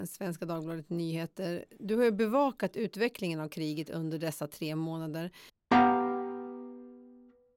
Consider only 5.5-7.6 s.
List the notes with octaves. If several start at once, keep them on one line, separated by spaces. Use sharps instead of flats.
B3 G4 F5 F#5 A#5